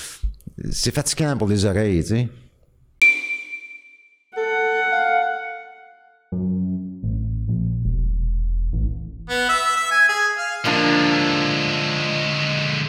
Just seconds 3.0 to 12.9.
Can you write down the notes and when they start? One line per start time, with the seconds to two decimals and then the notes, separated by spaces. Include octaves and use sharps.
3.02 D7
4.37 A4 F#5
4.92 F5
6.32 F#2
7.03 A1
7.48 A#1
7.84 E1
8.73 A1
9.30 B3
9.49 E5
9.76 E5
9.91 G#5
10.09 G#4
10.38 F5
10.65 D3 F3 G#3 A#3 D4